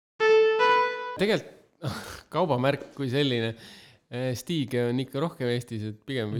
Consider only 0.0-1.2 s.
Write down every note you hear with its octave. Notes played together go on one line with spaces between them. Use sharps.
A4
B4